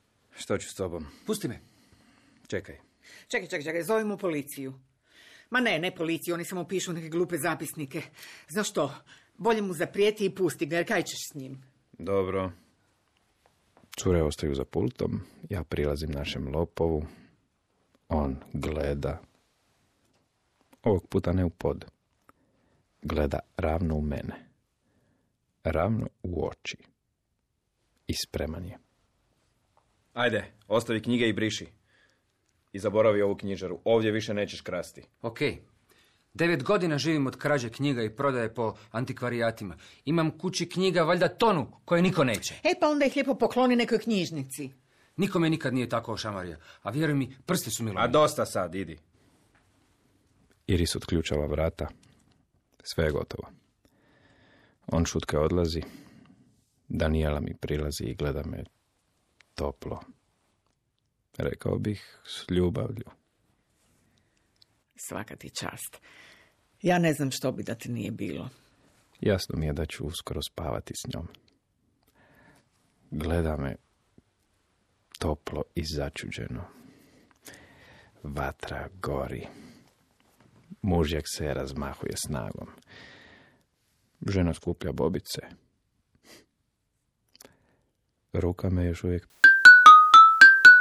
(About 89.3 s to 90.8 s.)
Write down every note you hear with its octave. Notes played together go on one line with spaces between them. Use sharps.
G6
F#6
D#6
E6
G6
F#6